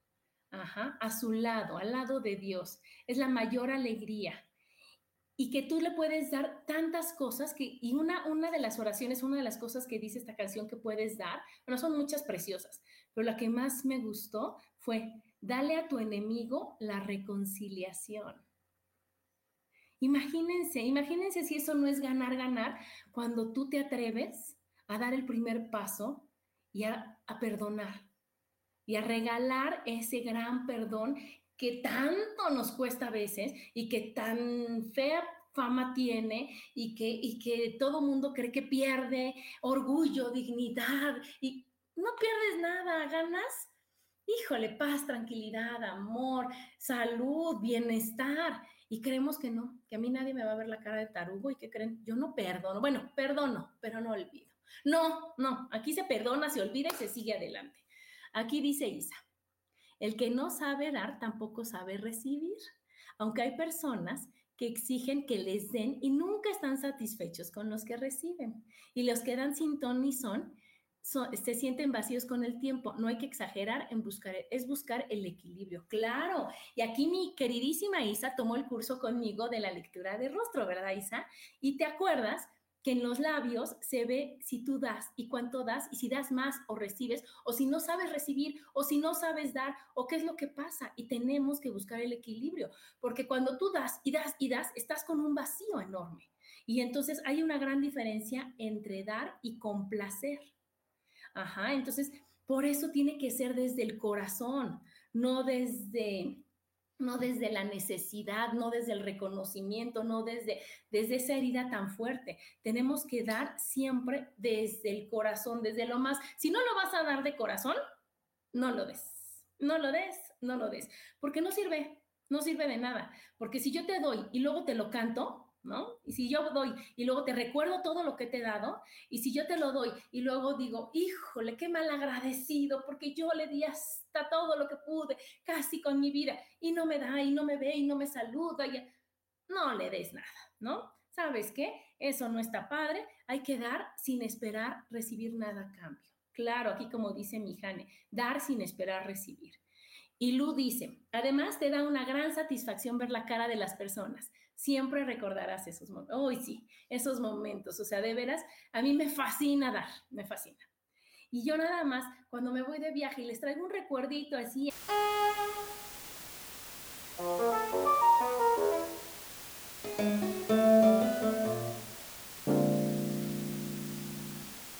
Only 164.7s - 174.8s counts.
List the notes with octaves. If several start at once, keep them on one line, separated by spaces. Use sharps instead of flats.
G#4
F3
A#3
A4
F#2
D6
A#5
B3
A#4
E2
E4
G#4
G#3
F#4
A3
G3
B3
A3
A#2
D3 G#3 A#3 C4 D4 F4